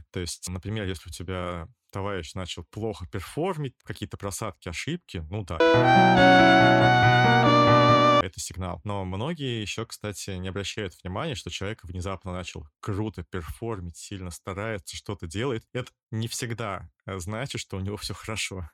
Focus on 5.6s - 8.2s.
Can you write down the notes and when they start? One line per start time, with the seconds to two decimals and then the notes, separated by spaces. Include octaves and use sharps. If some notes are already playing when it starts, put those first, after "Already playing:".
Already playing: E4 B4
5.74 B2
5.85 G5
5.95 F#3
6.17 C#4 F#5
6.39 E4
6.60 B2
6.81 B2 F#5
7.03 B2
7.24 A#3
7.46 D4 D5
7.67 B2
7.89 B2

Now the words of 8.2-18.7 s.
это сигнал. Но многие еще, кстати, не обращают внимания, что человек внезапно начал круто перформить, сильно старается, что-то делает. Это не всегда э, значит, что у него все хорошо.